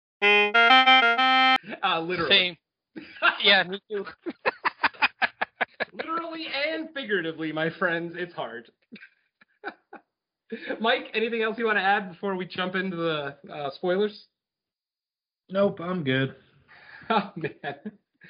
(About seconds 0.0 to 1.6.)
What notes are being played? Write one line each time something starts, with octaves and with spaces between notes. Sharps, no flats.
G#3
A#3
C4
C4
A#3
C4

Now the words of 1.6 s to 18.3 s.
Uh, literally. Same. Yeah, me too. literally and figuratively, my friends, it's hard. Mike, anything else you want to add before we jump into the uh, spoilers? Nope, I'm good. Oh man.